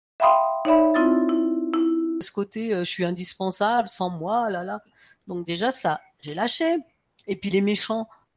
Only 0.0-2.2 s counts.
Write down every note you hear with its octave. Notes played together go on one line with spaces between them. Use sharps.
E5 F5 G5 B5 C6 D#6
D#4 C#5 D5 E5 B5
C4 E4 F4 D#6 E6 A6
E4
E4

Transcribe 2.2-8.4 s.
ce côté. Euh, je suis indispensable, sans moi, là là. Donc déjà ça, j'ai lâché. Et puis les méchants,